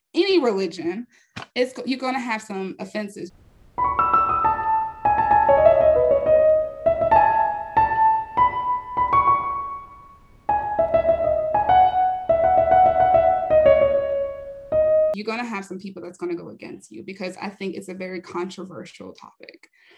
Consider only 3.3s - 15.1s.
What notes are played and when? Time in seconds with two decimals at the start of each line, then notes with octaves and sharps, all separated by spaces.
3.78 B5
3.84 C#6
3.99 E6
4.14 E6
4.29 D#6
4.44 A5
5.05 G#5
5.18 A5
5.31 G#5
5.49 C#5
5.57 D#5
5.65 E5
5.81 D#5
5.96 B4
6.11 C#5
6.26 D#5
6.86 E5
7.01 E5
7.11 A5
7.16 G#5
7.77 A5
8.37 B5
8.97 B5
9.13 C#6
9.27 C#6
10.49 G#5
10.79 E5
10.94 E5
11.09 E5
11.24 D#5
11.54 G#5
11.69 F#5
12.29 E5
12.44 F#5
12.57 E5
12.71 F#5
12.86 E5
13.00 F#5
13.14 E5
13.50 D#5
13.66 C#5
13.81 C#5
14.72 D#5